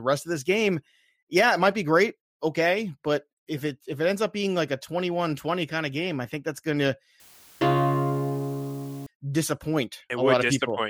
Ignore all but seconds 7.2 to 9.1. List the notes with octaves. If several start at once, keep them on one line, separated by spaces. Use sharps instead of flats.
C#3 G#3 F4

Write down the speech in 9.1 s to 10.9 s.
disappoint. It a would lot of disappoint. people.